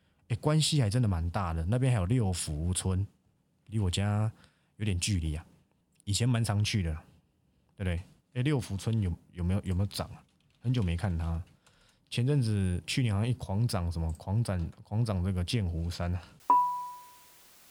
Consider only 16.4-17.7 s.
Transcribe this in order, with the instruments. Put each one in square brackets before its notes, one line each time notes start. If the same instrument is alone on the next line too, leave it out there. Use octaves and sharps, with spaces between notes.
[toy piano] B5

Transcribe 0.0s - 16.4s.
哎，关系还真的蛮大的。那边还有六福村，离我家有点距离啊。以前蛮常去的，对不对？哎，六福村有有没有有没有涨啊？很久没看它。前阵子去年好像一狂涨什么狂涨狂涨这个剑湖山啊。